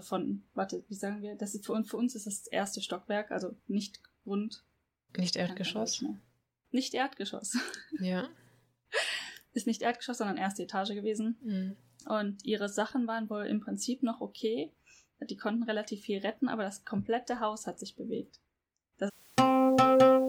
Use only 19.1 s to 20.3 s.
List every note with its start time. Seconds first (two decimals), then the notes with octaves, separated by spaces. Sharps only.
19.38 C4
19.78 C4
20.00 C4